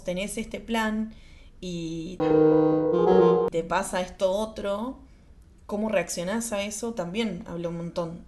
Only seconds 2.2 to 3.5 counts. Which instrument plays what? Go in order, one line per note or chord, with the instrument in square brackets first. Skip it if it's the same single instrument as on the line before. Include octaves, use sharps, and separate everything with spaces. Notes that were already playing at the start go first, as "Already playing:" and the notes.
Already playing: [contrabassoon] D#3 [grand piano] B4
[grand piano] A#4
B4
B4
A#4
[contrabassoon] F3
[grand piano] G#4
[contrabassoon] F#3
[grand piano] A#4
[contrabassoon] F3